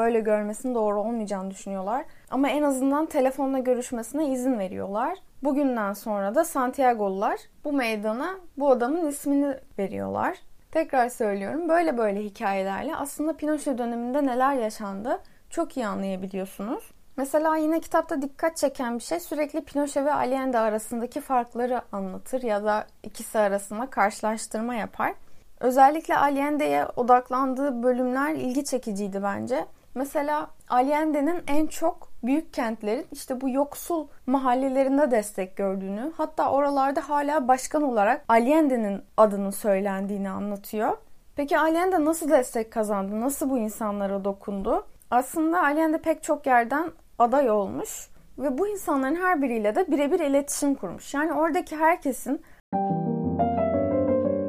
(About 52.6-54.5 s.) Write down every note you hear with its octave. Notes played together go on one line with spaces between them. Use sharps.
G3 G5
E3
A#3
F2
A#3 F5
G3 E5
G2 C#5
G2 C5
A#3 C5
G3 C#5